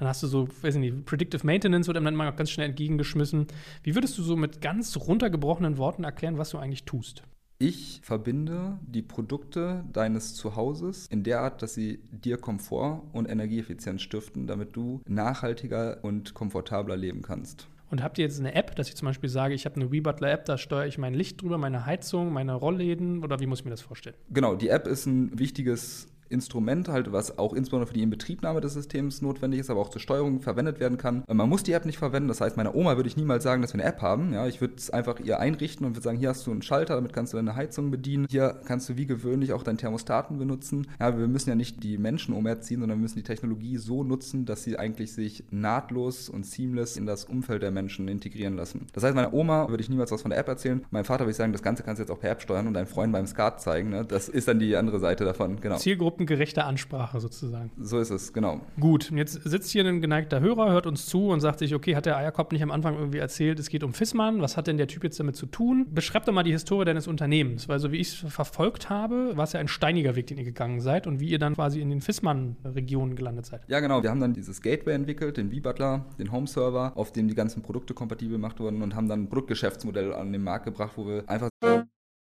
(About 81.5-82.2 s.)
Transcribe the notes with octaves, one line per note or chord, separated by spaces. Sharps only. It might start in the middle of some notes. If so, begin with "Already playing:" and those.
A2 F#3 A#3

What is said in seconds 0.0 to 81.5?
Dann hast du so, weiß ich nicht, Predictive Maintenance wird einem dann mal ganz schnell entgegengeschmissen. Wie würdest du so mit ganz runtergebrochenen Worten erklären, was du eigentlich tust? Ich verbinde die Produkte deines Zuhauses in der Art, dass sie dir Komfort und Energieeffizienz stiften, damit du nachhaltiger und komfortabler leben kannst. Und habt ihr jetzt eine App, dass ich zum Beispiel sage, ich habe eine WeButler-App, da steuere ich mein Licht drüber, meine Heizung, meine Rollläden oder wie muss ich mir das vorstellen? Genau, die App ist ein wichtiges Instrument halt, was auch insbesondere für die Inbetriebnahme des Systems notwendig ist, aber auch zur Steuerung verwendet werden kann. Man muss die App nicht verwenden, das heißt, meiner Oma würde ich niemals sagen, dass wir eine App haben. Ja, ich würde es einfach ihr einrichten und würde sagen, hier hast du einen Schalter, damit kannst du deine Heizung bedienen. Hier kannst du wie gewöhnlich auch deinen Thermostaten benutzen. Ja, wir müssen ja nicht die Menschen umerziehen, sondern wir müssen die Technologie so nutzen, dass sie eigentlich sich nahtlos und seamless in das Umfeld der Menschen integrieren lassen. Das heißt, meiner Oma würde ich niemals was von der App erzählen. Meinem Vater würde ich sagen, das Ganze kannst du jetzt auch per App steuern und deinen Freunden beim Skat zeigen. Ne? Das ist dann die andere Seite davon, genau. Zielgruppen zielgruppengerechte Ansprache sozusagen. So ist es, genau. Gut, und jetzt sitzt hier ein geneigter Hörer, hört uns zu und sagt sich, okay, hat der Eierkopf nicht am Anfang irgendwie erzählt, es geht um Fissmann, was hat denn der Typ jetzt damit zu tun? Beschreib doch mal die Historie deines Unternehmens, weil so wie ich es verfolgt habe, war es ja ein steiniger Weg, den ihr gegangen seid und wie ihr dann quasi in den Fissmann-Regionen gelandet seid. Ja, genau. Wir haben dann dieses Gateway entwickelt, den V-Butler, den Home-Server, auf dem die ganzen Produkte kompatibel gemacht wurden und haben dann ein Produktgeschäftsmodell an den Markt gebracht, wo wir einfach